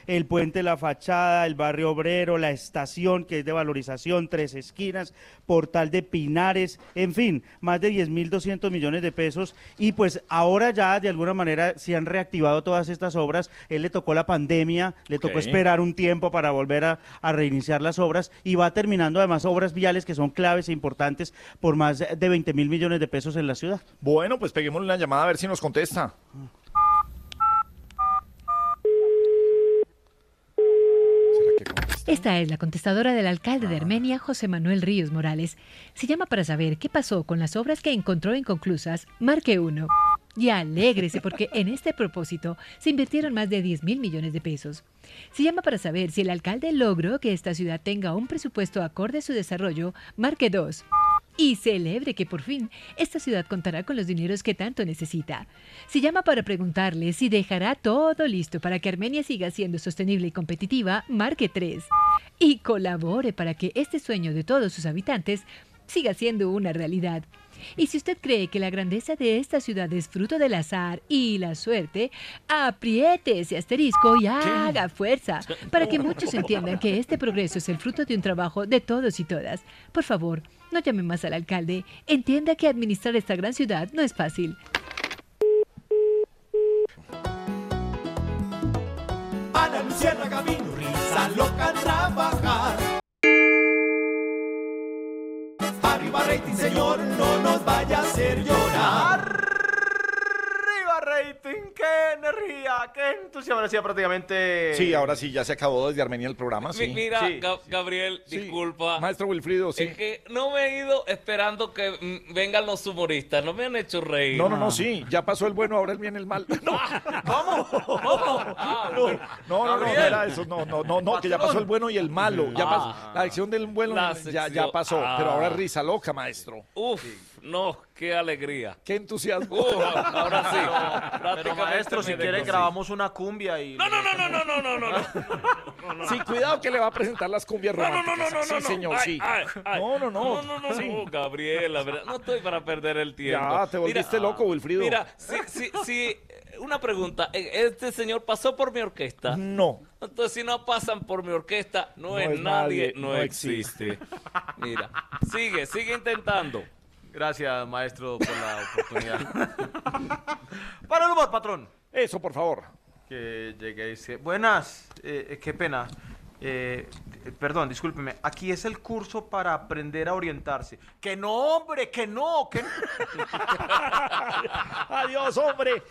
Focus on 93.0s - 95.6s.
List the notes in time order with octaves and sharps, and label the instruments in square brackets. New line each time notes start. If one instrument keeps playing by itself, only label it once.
[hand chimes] D#4 A4 C7 D7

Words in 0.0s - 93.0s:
El puente La Fachada, el barrio obrero, la estación que es de valorización, tres esquinas, portal de Pinares, en fin, más de 10.200 millones de pesos. Y pues ahora ya de alguna manera se han reactivado todas estas obras. Él le tocó la pandemia, le tocó esperar un tiempo para volver a, a reiniciar las obras y va terminando además obras viales que son claves e importantes por más de 20 mil millones de pesos en la ciudad. Bueno, pues peguémosle una llamada a ver si nos contesta. Esta es la contestadora del alcalde de Armenia, José Manuel Ríos Morales. Si llama para saber qué pasó con las obras que encontró inconclusas, marque uno. Y alégrese porque en este propósito se invirtieron más de 10 mil millones de pesos. Si llama para saber si el alcalde logró que esta ciudad tenga un presupuesto acorde a su desarrollo, marque dos. Y celebre que por fin esta ciudad contará con los dineros que tanto necesita. Si llama para preguntarle si dejará todo listo para que Armenia siga siendo sostenible y competitiva, marque 3. Y colabore para que este sueño de todos sus habitantes siga siendo una realidad. Y si usted cree que la grandeza de esta ciudad es fruto del azar y la suerte, apriete ese asterisco y haga fuerza para que muchos entiendan que este progreso es el fruto de un trabajo de todos y todas. Por favor, no llame más al alcalde. Entienda que administrar esta gran ciudad no es fácil. A la luciérnaga vino risa loca a trabajar.